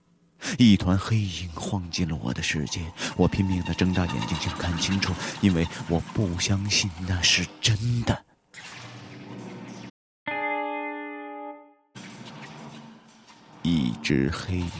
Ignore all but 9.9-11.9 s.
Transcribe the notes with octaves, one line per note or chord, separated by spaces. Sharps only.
D4 G#4